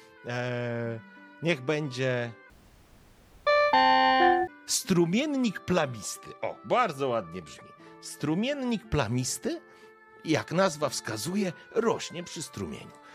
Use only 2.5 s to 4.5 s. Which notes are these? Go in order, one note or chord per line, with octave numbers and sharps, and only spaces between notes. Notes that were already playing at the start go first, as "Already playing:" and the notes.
D5
C4 A5
F4 F#5 A6